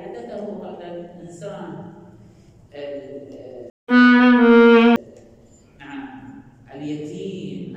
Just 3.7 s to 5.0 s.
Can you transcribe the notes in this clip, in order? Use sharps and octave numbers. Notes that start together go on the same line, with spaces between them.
B3
A#3